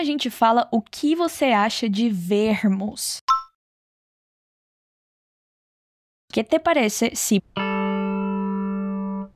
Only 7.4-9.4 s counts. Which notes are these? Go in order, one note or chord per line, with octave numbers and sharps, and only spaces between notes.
G3 A4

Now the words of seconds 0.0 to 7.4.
a gente fala, o que você acha de vermos? Que te parece si